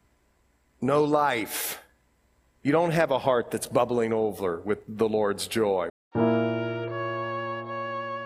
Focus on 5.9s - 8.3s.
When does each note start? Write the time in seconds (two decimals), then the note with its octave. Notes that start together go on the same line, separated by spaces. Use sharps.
6.15 A#2 A#3 E4 A#4
6.91 C#5
7.67 C#5